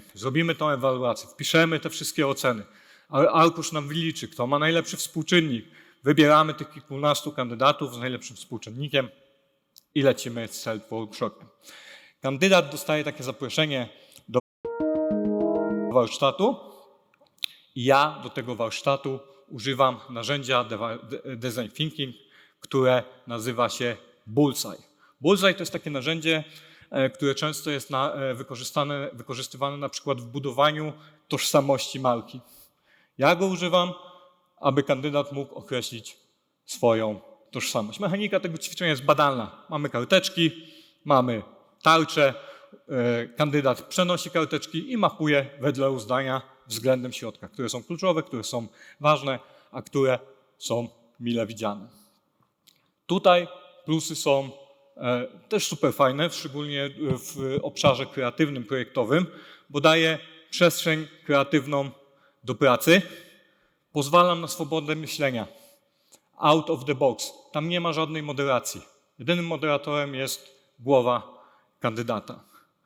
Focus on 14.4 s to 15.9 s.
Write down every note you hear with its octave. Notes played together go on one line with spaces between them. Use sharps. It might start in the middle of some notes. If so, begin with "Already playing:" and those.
A#4
D#4
D#4
G#3
G#3
E4
A#4
G#3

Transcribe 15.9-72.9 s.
warsztatu i ja do tego warsztatu używam narzędzia design thinking, które nazywa się Bullseye. Bullseye to jest takie narzędzie, e, które często jest na, e, wykorzystane, wykorzystywane na przykład w budowaniu tożsamości marki. Ja go używam, aby kandydat mógł określić swoją tożsamość. Mechanika tego ćwiczenia jest badalna. Mamy karteczki, mamy tarczę, e, kandydat przenosi karteczki i mapuje wedle uznania względem środka, które są kluczowe, które są ważne, a które są mile widziane. Tutaj plusy są e, też super fajne, szczególnie w obszarze kreatywnym, projektowym, bo daje przestrzeń kreatywną do pracy, pozwala na swobodę myślenia. Out of the box. Tam nie ma żadnej moderacji. Jedynym moderatorem jest głowa kandydata.